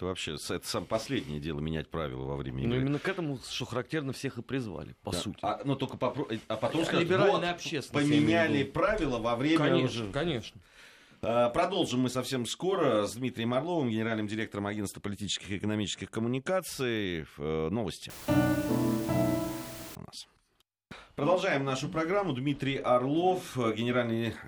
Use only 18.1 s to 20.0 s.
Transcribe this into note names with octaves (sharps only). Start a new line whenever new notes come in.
B1 D4
B2 A3 E4
B1 E4